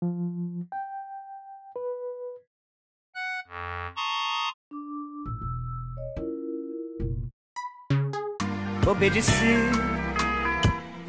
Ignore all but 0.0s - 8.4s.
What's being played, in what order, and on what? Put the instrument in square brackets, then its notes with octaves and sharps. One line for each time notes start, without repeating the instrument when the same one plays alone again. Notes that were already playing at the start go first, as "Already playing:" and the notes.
[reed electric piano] F3
G5
B4
[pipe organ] F#5 F#6
F2
A5 A#5 C6 C#6 D#6
[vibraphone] D4 D6
[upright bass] A1 A#2 [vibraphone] E6
[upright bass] E1
[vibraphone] C#5 D#5
[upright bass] C#4 [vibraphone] E4 F4 A#4
[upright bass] F1 A#2
[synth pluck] B5
C#3
G#4